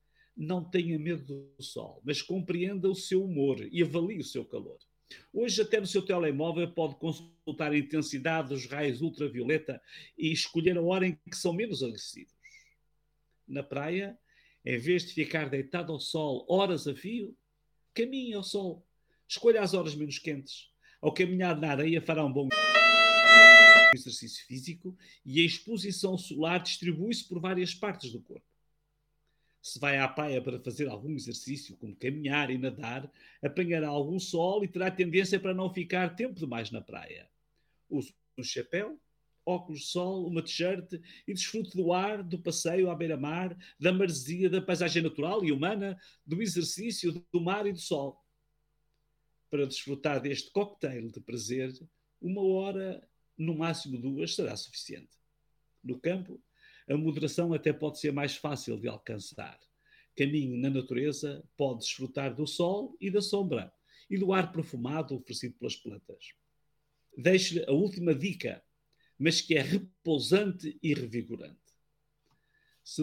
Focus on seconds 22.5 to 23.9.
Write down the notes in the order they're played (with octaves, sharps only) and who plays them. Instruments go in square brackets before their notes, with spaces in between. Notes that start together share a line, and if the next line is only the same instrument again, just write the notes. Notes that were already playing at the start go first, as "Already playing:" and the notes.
Already playing: [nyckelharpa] D#5
E5
E5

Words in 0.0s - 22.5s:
Não tenha medo do sol, mas compreenda o seu humor e avalie o seu calor. Hoje, até no seu telemóvel, pode consultar a intensidade dos raios ultravioleta e escolher a hora em que são menos agressivos. Na praia, em vez de ficar deitado ao sol horas a fio, caminhe ao sol. Escolha as horas menos quentes. Ao caminhar na areia, fará um bom